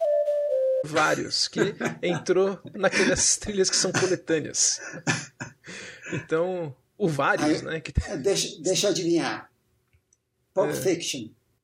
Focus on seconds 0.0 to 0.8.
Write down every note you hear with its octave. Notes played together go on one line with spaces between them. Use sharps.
E5
D5
D5
C5